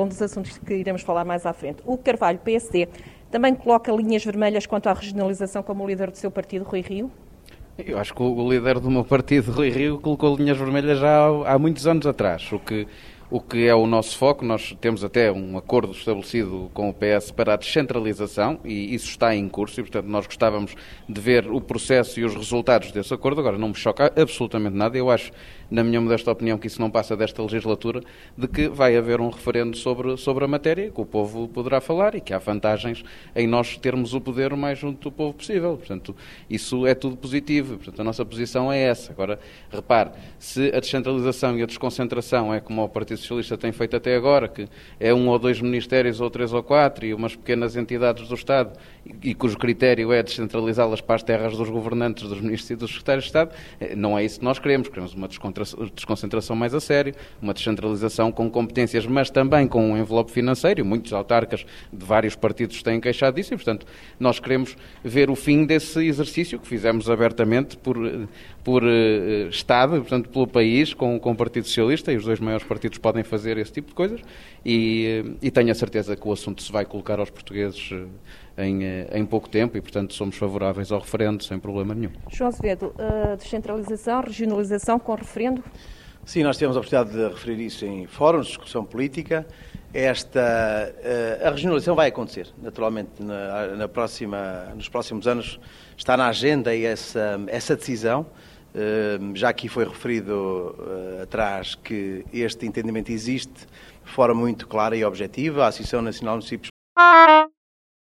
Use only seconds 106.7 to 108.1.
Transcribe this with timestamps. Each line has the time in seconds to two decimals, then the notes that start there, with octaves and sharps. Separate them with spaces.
106.98 F4
107.12 E4
107.27 D#4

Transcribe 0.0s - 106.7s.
um dos assuntos que iremos falar mais à frente. O Carvalho, PSD, também coloca linhas vermelhas quanto à regionalização como líder do seu partido, Rui Rio? Eu acho que o líder do meu partido, Rui Rio, colocou linhas vermelhas já há, há muitos anos atrás. O que o que é o nosso foco. Nós temos até um acordo estabelecido com o PS para a descentralização e isso está em curso e, portanto, nós gostávamos de ver o processo e os resultados desse acordo. Agora, não me choca absolutamente nada. Eu acho, na minha modesta opinião, que isso não passa desta legislatura, de que vai haver um referendo sobre, sobre a matéria, que o povo poderá falar e que há vantagens em nós termos o poder o mais junto do povo possível. Portanto, isso é tudo positivo. Portanto, a nossa posição é essa. Agora, repare, se a descentralização e a desconcentração é como o Partido Socialista tem feito até agora, que é um ou dois ministérios ou três ou quatro e umas pequenas entidades do Estado e, cujo critério é descentralizá-las para as terras dos governantes, dos ministros e dos secretários de Estado, eh, não é isso que nós queremos. Queremos uma desconcentração mais a sério, uma descentralização com competências, mas também com um envelope financeiro. Muitos autarcas de vários partidos têm queixado disso e, portanto, nós queremos ver o fim desse exercício que fizemos abertamente por, por uh, Estado, portanto, pelo país, com, com o Partido Socialista, e os dois maiores partidos podem fazer esse tipo de coisas, e, e tenho a certeza que o assunto se vai colocar aos portugueses em, em pouco tempo, e, portanto, somos favoráveis ao referendo, sem problema nenhum. João Azevedo, uh, descentralização, regionalização com referendo? Sim, nós tivemos a oportunidade de referir isso em fóruns de discussão política. Esta, uh, a regionalização vai acontecer, naturalmente, na, na, próxima, nos próximos anos está na agenda essa, essa decisão. Uh, já aqui foi referido uh, atrás que este entendimento existe forma muito clara e objetiva. A Associação Nacional de Municípios